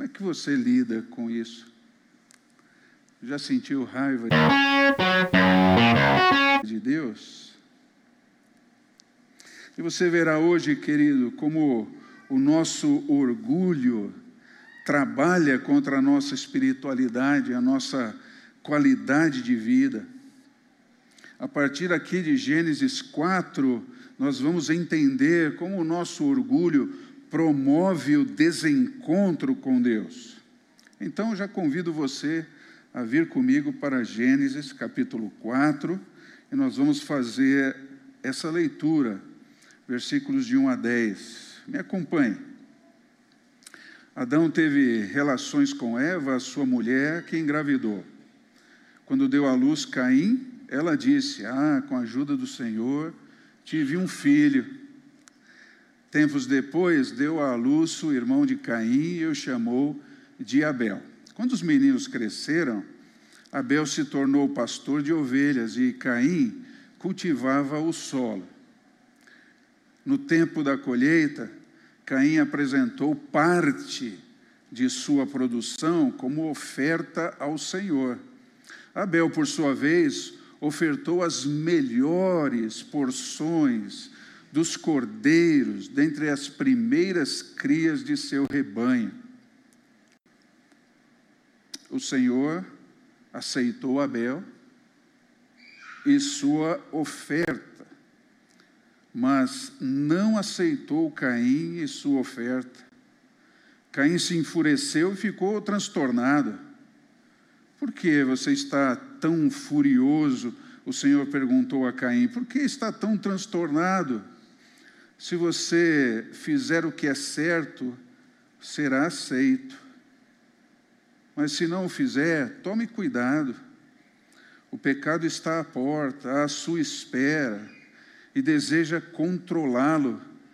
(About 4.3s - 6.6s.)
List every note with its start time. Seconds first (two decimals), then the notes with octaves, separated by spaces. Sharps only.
4.31 D#2
4.49 C#4
5.00 F#3
5.34 F#2
5.77 A#2
5.95 C#2
6.16 F#4
6.31 C#4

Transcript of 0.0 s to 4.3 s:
é que você lida com isso? Já sentiu raiva